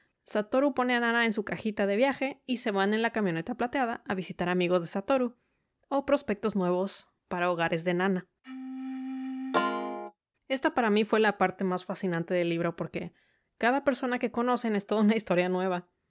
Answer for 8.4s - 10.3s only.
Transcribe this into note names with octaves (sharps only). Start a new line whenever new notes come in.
C4
G#3 F4 A#4